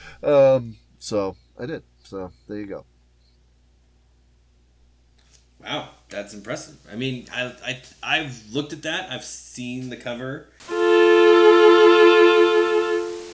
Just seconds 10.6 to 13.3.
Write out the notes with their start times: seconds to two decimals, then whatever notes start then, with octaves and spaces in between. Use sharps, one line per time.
10.73 F4 A4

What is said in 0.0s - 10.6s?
um, so I did. So there you go. Wow, that's impressive. I mean, I, I I've looked at that. I've seen the cover.